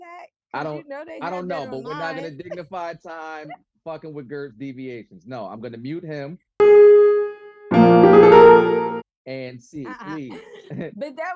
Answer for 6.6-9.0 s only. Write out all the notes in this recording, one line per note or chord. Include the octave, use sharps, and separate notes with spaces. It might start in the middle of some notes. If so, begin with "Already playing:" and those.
Already playing: G#4
A#2 F3 A#3
G4
G#4
A4
A#4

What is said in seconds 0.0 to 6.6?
that? I don't. You know they I don't know, but we're not gonna dignify time fucking with Gert's deviations. No, I'm gonna mute him